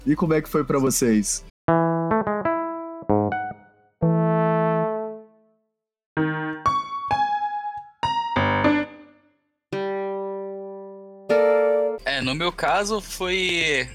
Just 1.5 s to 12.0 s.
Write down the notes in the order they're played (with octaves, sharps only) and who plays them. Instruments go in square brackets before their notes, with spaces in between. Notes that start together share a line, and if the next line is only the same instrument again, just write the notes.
[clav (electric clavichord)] E3
A3
G#3
E4
G#2
F#5
[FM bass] E3 [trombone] A3
[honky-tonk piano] D#3
C#6
G#5
A#5
G1
D4
[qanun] G3
[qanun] A#3 A4 A#4 [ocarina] D5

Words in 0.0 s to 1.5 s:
E como é que foi pra vocês?